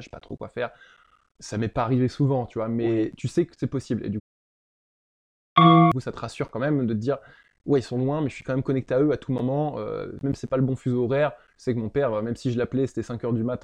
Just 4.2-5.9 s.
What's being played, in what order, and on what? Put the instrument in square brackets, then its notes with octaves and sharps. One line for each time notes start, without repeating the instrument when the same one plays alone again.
[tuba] E3 [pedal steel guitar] F5 C#6 D6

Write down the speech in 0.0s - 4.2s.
je sais pas trop quoi faire. Ça m'est pas arrivé souvent, tu vois, mais tu sais que c'est possible et du